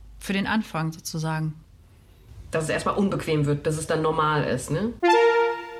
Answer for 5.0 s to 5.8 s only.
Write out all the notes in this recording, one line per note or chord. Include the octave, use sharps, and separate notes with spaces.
F4
A5
A#4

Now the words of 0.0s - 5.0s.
Für den Anfang sozusagen. Dass es erstmal unbequem wird, bis es dann normal ist, ne?